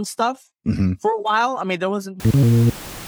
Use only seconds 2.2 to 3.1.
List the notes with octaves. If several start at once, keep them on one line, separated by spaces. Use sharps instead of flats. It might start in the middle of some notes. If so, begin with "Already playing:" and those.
A2
C#3
A#2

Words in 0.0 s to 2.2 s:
stuff mm-hmm. for a while. I mean, there wasn't,